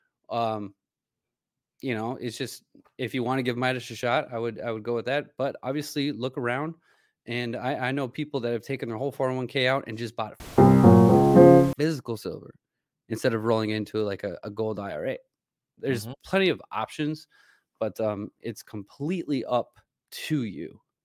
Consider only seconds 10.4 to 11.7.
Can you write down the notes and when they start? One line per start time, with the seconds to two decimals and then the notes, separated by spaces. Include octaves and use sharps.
10.58 C2
10.83 A#2 F#3
11.09 C#2
11.34 C#3 F3